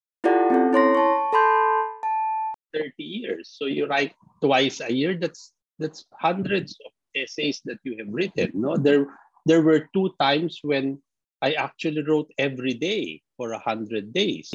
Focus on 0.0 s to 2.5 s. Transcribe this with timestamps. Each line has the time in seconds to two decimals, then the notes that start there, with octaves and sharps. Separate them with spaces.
0.24 E4 F4 G4 A4 D5 F#5
0.50 C4 C#4 A4
0.73 E4 C#5 C6 A#6
0.95 A5 C#6
1.32 A4 A5 B5 C6 G6
2.03 A5